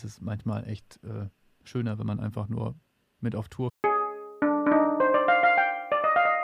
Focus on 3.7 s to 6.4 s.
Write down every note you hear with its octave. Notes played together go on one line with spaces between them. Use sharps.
G#4
D4
D4
D#4
C5
D5
F5
F5
G5
D5
D#5
F5
D#5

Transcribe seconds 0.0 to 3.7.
es manchmal echt äh, schöner, wenn man einfach nur mit auf Tour